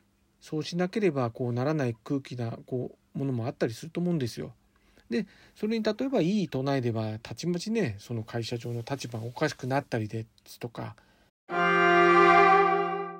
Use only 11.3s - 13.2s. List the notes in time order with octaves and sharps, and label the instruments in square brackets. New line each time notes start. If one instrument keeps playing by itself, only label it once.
[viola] F3 F5 [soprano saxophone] F4 [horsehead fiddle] G4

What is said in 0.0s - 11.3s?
そうしなければこうならない空気なこうものもあったりすると思うんですよ。でそれに例えばいい唱えではたちまちねその会社上の立場がおかしくなったりですとか、